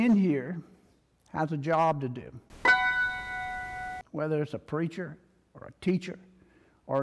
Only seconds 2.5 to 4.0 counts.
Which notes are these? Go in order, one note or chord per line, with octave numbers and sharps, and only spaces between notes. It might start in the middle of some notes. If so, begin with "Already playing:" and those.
F#5 B5